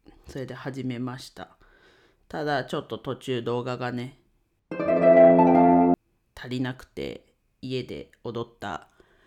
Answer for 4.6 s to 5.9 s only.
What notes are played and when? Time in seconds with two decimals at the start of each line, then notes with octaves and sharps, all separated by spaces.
4.71 C5
4.79 D5
4.87 F2 C5 E5
4.96 D5
5.02 C5 E5
5.16 E5 G5
5.39 A5
5.47 G5
5.55 F5 A5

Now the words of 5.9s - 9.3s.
足りなくて家で踊った